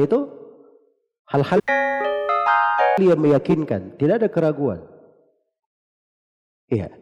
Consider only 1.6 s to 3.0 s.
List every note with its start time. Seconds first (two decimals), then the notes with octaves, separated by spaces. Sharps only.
1.68 C4 C#5 G#5 A#6 B6
2.00 G#4 D5
2.29 F5 D#6 E6
2.46 G#5 A#5 C6 D#6 F6 G6
2.78 B4 C#5 D#5 F#5 G#5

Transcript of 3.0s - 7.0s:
yang meyakinkan, tidak ada keraguan. Iya,